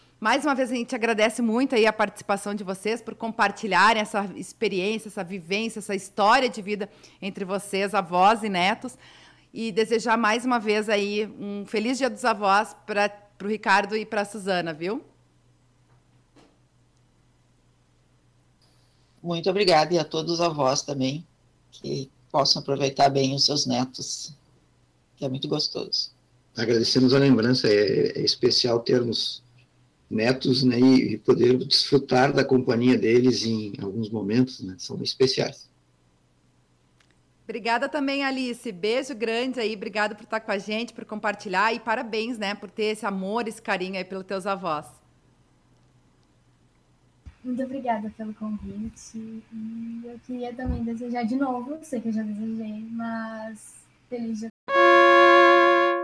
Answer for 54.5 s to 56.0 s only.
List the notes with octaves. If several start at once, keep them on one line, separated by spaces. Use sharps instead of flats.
F4 C#5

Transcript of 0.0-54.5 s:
mais uma vez a gente agradece muito aí a participação de vocês por compartilharem essa experiência, essa vivência, essa história de vida entre vocês, avós e netos. E desejar mais uma vez aí um feliz Dia dos Avós para o Ricardo e para a Suzana, viu? Muito obrigada e a todos os avós também, que possam aproveitar bem os seus netos, que é muito gostoso. Agradecemos a lembrança, é, é especial termos netos né, e, poder desfrutar da companhia deles em alguns momentos, né, são especiais. Obrigada também, Alice. Beijo grande aí. Obrigada por estar com a gente, por compartilhar e parabéns, né, por ter esse amor, esse carinho aí pelos teus avós. Muito obrigada pelo convite. E eu queria também desejar de novo, sei que eu já desejei, mas feliz dia